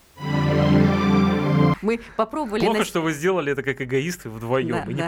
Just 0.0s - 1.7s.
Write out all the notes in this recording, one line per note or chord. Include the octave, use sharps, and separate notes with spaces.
F2 D3 G3 B5
C6
D6
F2 D3 F3 C6